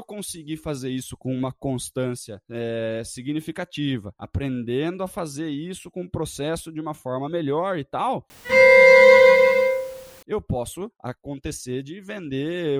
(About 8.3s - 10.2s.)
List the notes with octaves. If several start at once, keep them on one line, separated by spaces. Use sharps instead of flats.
B4 C5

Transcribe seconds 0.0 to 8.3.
conseguir fazer isso com uma constância é, significativa, aprendendo a fazer isso com o processo de uma forma melhor e tal,